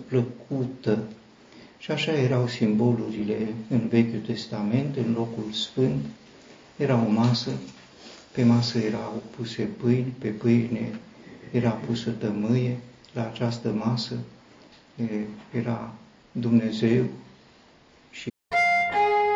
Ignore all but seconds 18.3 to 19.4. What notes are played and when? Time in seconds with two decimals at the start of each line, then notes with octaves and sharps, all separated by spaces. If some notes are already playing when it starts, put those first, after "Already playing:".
18.53 F5
18.93 G#4